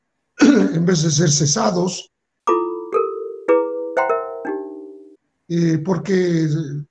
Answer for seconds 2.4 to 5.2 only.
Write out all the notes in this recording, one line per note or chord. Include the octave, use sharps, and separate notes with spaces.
E4 F4 A4 A#5 B5 D6
G4 A4 A#4
E4 G#4 B4 A#5 D6
C5 E5 F#5 G5 A#5 C6
A#4 E5
D4 D#4 G4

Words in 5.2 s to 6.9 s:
eh, porque